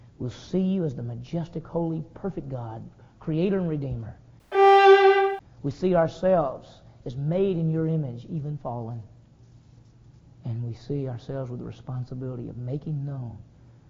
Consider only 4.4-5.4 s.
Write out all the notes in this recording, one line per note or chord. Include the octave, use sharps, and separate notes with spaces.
G4